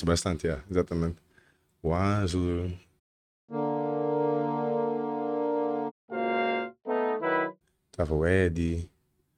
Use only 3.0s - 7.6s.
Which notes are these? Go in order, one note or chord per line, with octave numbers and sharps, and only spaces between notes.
D3 A#3
C#2 A#2 A#3 F#4 C5 F5
A3 B3 D#4
D#3 F#3 E4 B4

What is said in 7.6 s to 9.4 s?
estava o Eddie,